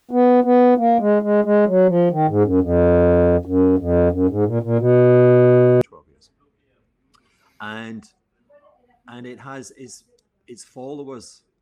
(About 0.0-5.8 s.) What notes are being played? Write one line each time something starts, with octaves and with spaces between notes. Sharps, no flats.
B3
B3
A#3
G#3
G#3
G#3
F#3
F3
D#3
G#2
F#2
F2
F#2
F2
F#2
G#2
A#2
A#2
B2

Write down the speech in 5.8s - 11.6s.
12 years, and and it has its its followers